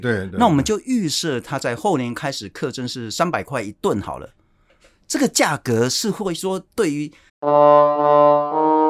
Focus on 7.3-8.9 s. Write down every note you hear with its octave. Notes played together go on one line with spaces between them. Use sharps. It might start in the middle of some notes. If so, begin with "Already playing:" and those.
D3
D3
D#3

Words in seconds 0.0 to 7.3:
对，对对。那我们就预设他在后年开始课征是三百块一顿好了，这个价格是会说对于